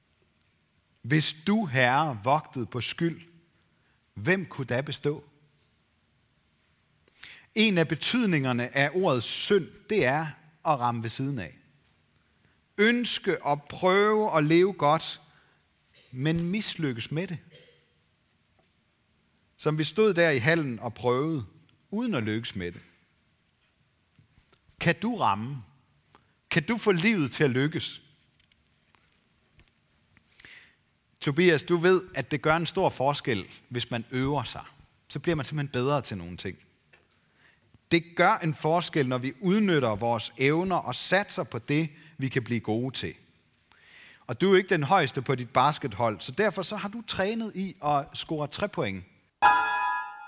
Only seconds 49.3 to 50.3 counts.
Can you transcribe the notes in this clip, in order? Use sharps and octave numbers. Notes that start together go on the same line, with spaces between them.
G#5 A5 B5 D#6 F6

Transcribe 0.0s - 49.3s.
Hvis du, Herre, vogtede på skyld, hvem kunne da bestå? En af betydningerne af ordet synd, det er at ramme ved siden af. Ønske at prøve at leve godt, men mislykkes med det. Som vi stod der i hallen og prøvede, uden at lykkes med det. Kan du ramme? Kan du få livet til at lykkes? Tobias, du ved, at det gør en stor forskel, hvis man øver sig. Så bliver man simpelthen bedre til nogle ting. Det gør en forskel, når vi udnytter vores evner og satser på det, vi kan blive gode til. Og du er ikke den højeste på dit baskethold, så derfor så har du trænet i at score tre point